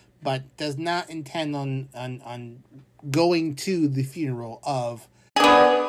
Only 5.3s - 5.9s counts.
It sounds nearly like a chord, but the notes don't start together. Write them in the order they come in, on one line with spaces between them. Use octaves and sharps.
G#4 D4 B3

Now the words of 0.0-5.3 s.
but does not intend on, on, on going to the funeral of